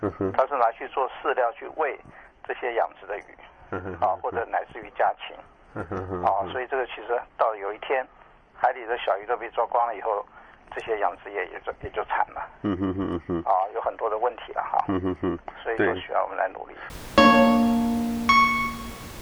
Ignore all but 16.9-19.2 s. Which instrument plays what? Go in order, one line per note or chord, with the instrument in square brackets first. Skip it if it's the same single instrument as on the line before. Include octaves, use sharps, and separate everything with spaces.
[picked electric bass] A#3 D4 [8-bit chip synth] C#5
[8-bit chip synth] C#6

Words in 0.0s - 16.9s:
它是拿去做饲料去喂这些养殖的鱼，啊，或者乃至于家禽，啊，所以这个其实到有一天，海里的小鱼都被抓光了以后。这些养殖业也就也就惨了，啊，有很多的问题了哈，所以说需要我们来努力。